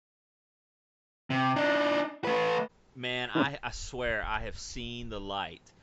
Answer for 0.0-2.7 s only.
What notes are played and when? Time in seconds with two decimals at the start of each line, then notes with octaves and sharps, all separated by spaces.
1.30 C3
1.56 D4 D#4
2.24 A3 B4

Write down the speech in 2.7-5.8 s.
Man, I, I swear I have seen the light.